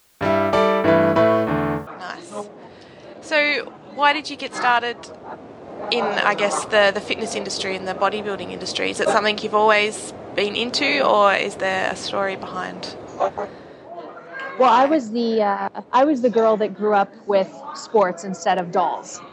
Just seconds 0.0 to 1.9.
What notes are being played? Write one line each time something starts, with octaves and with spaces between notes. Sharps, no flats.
G2 G3 E4
G3 E4 A4 D5
G2 E3 A3 E4 B4
A2 A3 E4 B4
E2 D3 A3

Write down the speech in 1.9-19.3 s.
Nice. So, why did you get started in, I guess, the, the fitness industry and the bodybuilding industry? Is it something you've always been into, or is there a story behind? Well, I was the uh, I was the girl that grew up with sports instead of dolls.